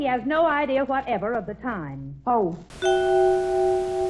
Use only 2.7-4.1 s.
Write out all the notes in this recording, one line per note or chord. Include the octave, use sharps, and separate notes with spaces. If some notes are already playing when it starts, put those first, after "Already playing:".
F#4 E5 G5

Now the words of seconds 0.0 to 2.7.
has no idea whatever of the time. Oh,